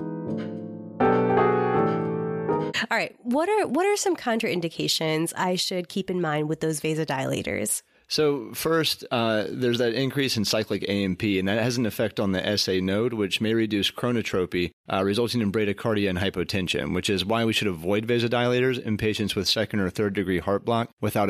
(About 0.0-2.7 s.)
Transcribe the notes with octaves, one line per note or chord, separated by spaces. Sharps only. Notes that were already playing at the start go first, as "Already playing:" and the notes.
Already playing: E3 G#3 B3 D#4 B4
A2 F3 A3 D4
B2 F#3 B3 D4 G4 A4
G4
F#4 G#4
A2 E3 A3 D4 G4 A4
D#3 G#3 B3 D#4 G#4 A#4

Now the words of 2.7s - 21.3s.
all right, what are what are some contraindications I should keep in mind with those vasodilators? So first, uh, there's that increase in cyclic AMP, and that has an effect on the SA node, which may reduce chronotropy, uh, resulting in bradycardia and hypotension, which is why we should avoid vasodilators in patients with second or third degree heart block without